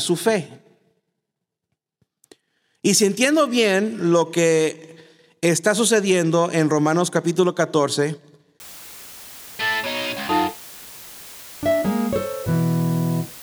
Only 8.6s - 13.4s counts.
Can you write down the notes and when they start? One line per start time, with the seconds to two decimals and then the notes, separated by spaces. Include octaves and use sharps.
9.60 A3 E4 A4
9.84 B2 D#4 C#5
10.17 C#2
10.29 F#2 D#4 F4 A4 A5
11.63 D4 E5
11.84 G#3 A#3
12.13 A4 C5 C#5
12.46 B2 E3